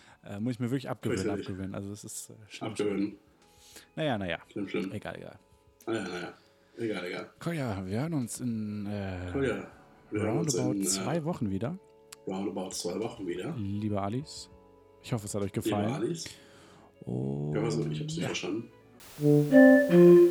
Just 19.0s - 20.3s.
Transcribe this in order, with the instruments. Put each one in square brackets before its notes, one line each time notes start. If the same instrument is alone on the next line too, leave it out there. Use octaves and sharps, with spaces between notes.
[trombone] D3
[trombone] C4 [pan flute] D5
[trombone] F3 [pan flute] F4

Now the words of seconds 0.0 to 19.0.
Äh, muss ich mir wirklich abgewöhnen, Fürchterlich. abgewöhnen. Also es ist äh, schlimm. Abgewöhnen. Naja, naja. Schlimm, schlimm. Egal, egal. Naja, naja. Egal, egal. Koya, wir hören uns in äh, ja. Uns roundabout in zwei äh, Wochen wieder. roundabout zwei Wochen wieder. Liebe Alice. Ich hoffe, es hat euch Liebe gefallen. Alice. Und Ja, also, ich hab's nicht verstanden.